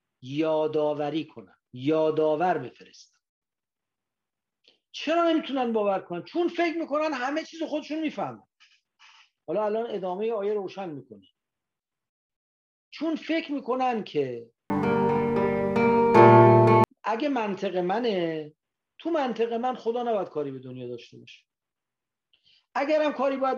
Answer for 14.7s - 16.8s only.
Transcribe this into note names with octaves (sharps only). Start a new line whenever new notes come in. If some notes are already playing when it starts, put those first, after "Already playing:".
Already playing: G2 D3 G3
A#3
G3
G3
A#3
A#2 G3 A3
A3